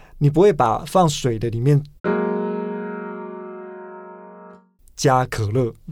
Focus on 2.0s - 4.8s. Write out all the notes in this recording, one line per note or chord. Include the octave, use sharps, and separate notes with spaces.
F#3 G#3 A#3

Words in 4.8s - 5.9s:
加可乐